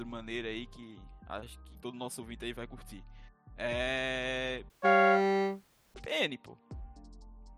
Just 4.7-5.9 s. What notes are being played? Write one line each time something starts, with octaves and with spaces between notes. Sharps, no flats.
G3 C#5 F5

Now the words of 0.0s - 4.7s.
maneiro aí que acho que todo nosso ouvinte aí vai curtir. É.